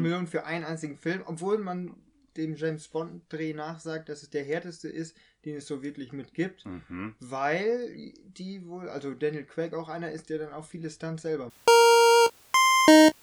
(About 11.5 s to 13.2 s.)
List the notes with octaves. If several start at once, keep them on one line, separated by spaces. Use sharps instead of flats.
A#4
C6
D#4